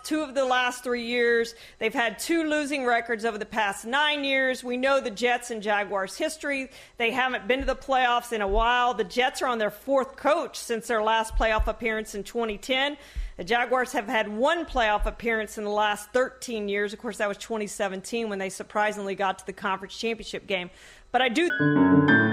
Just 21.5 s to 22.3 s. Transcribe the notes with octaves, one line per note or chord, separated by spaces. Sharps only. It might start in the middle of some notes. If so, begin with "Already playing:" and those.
Already playing: F#6 G#6
D3
F#2
D3
A2 G6 A6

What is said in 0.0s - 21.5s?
two of the last three years. They've had two losing records over the past nine years. We know the Jets and Jaguars' history. They haven't been to the playoffs in a while. The Jets are on their fourth coach since their last playoff appearance in 2010. The Jaguars have had one playoff appearance in the last 13 years. Of course, that was 2017 when they surprisingly got to the conference championship game. But I do